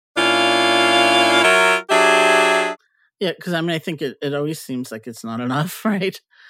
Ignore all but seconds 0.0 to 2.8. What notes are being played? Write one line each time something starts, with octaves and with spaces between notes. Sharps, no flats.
A#2 C#4 D4 E4 F4 F5
F#3 F4 F#4 A#4 E5
F#3 D4 G4 G#4 E5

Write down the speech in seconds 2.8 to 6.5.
Yeah because i mean i think it, it always seems like it's not enough right?